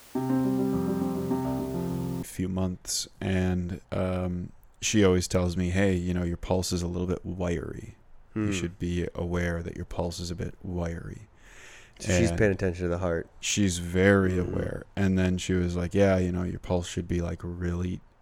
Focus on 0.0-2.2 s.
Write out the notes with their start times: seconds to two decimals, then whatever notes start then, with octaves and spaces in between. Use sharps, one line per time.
0.15 C3
0.29 C4
0.44 G3
0.58 G3
0.73 F2
0.87 G3
1.01 C4
1.16 C3
1.30 C3
1.44 C2
1.59 C3
1.74 F3
1.88 C2